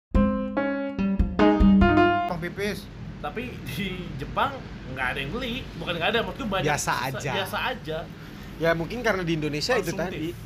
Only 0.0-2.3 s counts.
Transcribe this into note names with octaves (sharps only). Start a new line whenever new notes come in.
G#3 C4
C#4
G3
F3
G#3 D#4
G3
G#2 F4
D#4
F4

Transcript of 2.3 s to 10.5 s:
bang pipis. Tapi di Jepang nggak ada yang beli, bukan nggak ada, gue banyak Biasa aja. Biasa aja Ya mungkin karena di Indonesia itu tadi